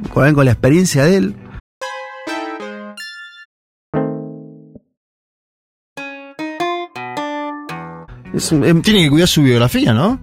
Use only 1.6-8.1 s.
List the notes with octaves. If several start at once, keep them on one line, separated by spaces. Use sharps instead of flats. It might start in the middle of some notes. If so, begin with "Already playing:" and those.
C5 G#5 B5
D#4 E4 A4 E5 G5
G#3 C5
F6 A6
D#3 A3 C4
C#4
D#4
F4
B2
D4
E2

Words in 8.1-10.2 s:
Es em- Tiene que cuidar su biografía, ¿no?